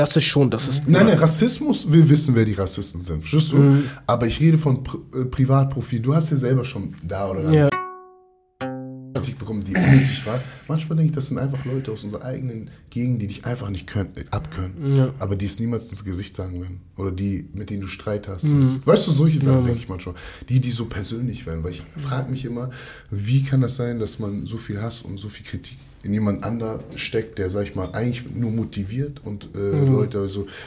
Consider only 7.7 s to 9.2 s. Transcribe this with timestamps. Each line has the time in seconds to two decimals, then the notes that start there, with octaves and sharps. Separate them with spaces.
7.72 F#4
8.61 C3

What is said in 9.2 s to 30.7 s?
Kritik bekommen, die unnötig war. Manchmal denke ich, das sind einfach Leute aus unserer eigenen Gegend, die dich einfach nicht können, äh, abkönnen. Ja. Aber die es niemals ins Gesicht sagen werden. Oder die, mit denen du Streit hast. Weißt du, solche Sachen denke ich manchmal. Die, die so persönlich werden. Weil ich frage mich immer, wie kann das sein, dass man so viel Hass und so viel Kritik in jemand anderer steckt, der, sag ich mal, eigentlich nur motiviert und äh, Leute, also